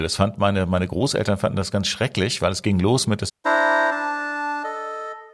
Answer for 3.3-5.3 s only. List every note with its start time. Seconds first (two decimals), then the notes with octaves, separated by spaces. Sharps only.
3.45 D4 E4 C5 A#5
3.91 D4 A5
4.64 A4 D#5